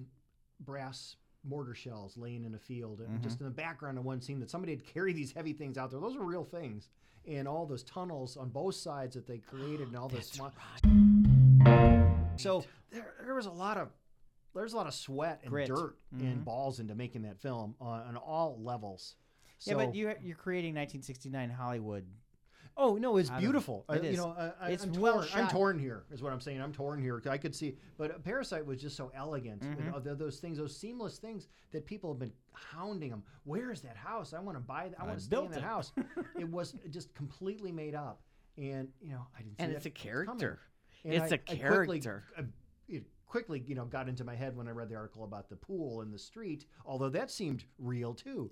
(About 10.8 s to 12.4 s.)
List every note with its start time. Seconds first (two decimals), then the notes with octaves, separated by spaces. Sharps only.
10.83 G#3
11.24 C3
11.60 G#2
11.65 A#2
11.76 E2
11.85 F2
12.06 E2